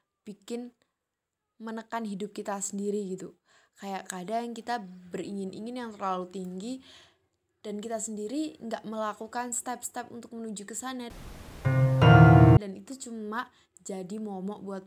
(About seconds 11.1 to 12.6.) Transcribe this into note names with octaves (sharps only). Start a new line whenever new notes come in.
C3
E2 A#2 D#3 B5 F6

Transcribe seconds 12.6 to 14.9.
dan itu cuma jadi momok buat